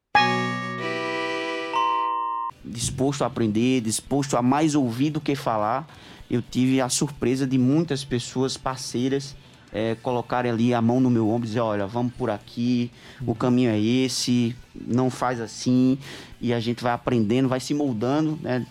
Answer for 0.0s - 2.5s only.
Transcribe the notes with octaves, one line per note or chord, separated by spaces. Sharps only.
B2 F#3 C#5 G#5 D6 A#6
E4 G4 B4
A#5 C6